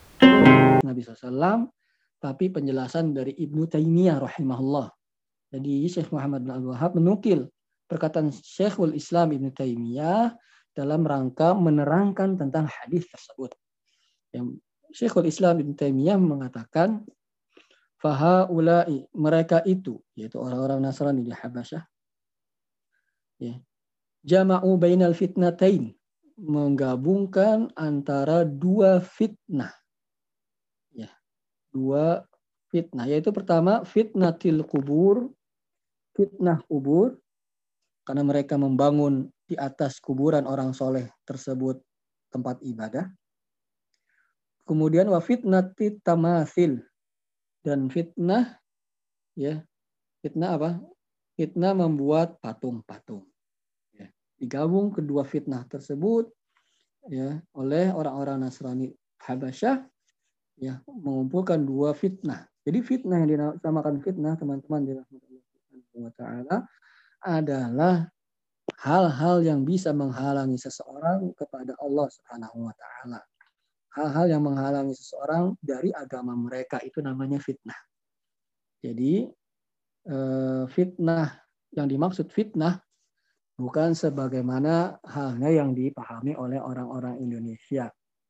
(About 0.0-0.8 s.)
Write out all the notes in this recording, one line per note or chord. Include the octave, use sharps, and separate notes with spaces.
F#3 C4
G#3
C3 D#3 F#3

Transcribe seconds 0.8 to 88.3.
Nabi SAW, tapi penjelasan dari Ibnu Taimiyah rahimahullah jadi Syekh Muhammad bin Abdul Wahab menukil perkataan Syekhul Islam Ibn Taimiyah dalam rangka menerangkan tentang hadis tersebut. Yang Syekhul Islam Ibn Taimiyah mengatakan fahaulai mereka itu yaitu orang-orang Nasrani di Habasyah ya jama'u bainal fitnatain menggabungkan antara dua fitnah ya dua fitnah yaitu pertama fitnatil kubur fitnah kubur karena mereka membangun di atas kuburan orang soleh tersebut tempat ibadah. Kemudian wa fitnatit tamasil dan fitnah ya fitnah apa fitnah membuat patung-patung ya. digabung kedua fitnah tersebut ya oleh orang-orang Nasrani Habasyah ya mengumpulkan dua fitnah. Jadi fitnah yang dinamakan fitnah teman-teman di wa taala adalah hal-hal yang bisa menghalangi seseorang kepada Allah Subhanahu wa taala. Hal-hal yang menghalangi seseorang dari agama mereka itu namanya fitnah. Jadi eh, fitnah yang dimaksud fitnah bukan sebagaimana halnya yang dipahami oleh orang-orang Indonesia.